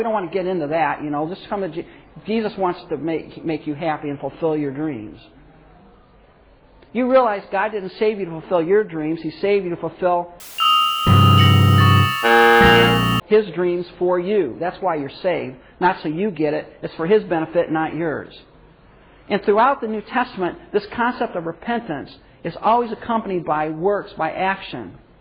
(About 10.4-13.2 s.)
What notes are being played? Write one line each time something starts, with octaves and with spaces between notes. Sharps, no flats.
D#6 E6 F7
G2 C3 F3
A#6 C#7 F#7
C#6 A6
A#2
A#1 G#3 E6 A#6 F7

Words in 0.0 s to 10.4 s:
don't want to get into that. You know, just come to Je- Jesus wants to make make you happy and fulfill your dreams. You realize God didn't save you to fulfill your dreams; He saved you to fulfill